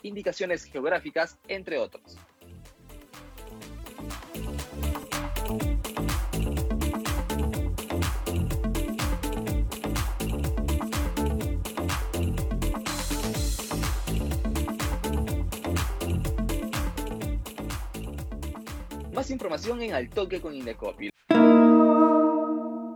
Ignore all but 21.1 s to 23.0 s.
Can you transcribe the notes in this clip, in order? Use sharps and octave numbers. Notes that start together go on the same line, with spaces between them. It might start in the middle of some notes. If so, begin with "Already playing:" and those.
A#3 D#4 E4